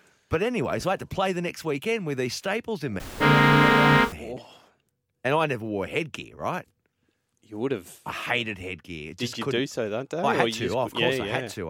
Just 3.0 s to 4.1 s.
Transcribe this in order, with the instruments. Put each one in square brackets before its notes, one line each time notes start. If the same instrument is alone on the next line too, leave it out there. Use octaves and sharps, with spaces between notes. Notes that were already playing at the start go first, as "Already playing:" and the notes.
[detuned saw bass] D3 [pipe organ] G#3 A#3 C4